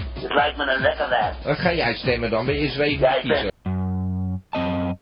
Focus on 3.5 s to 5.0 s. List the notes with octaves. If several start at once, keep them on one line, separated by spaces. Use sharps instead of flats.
F#2
F#2 C4 D#5 A5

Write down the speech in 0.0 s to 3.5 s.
het lijkt me een lekker wijf. Wat ga jij stemmen dan? Ben je zwevende Ja, ik ben kiezer?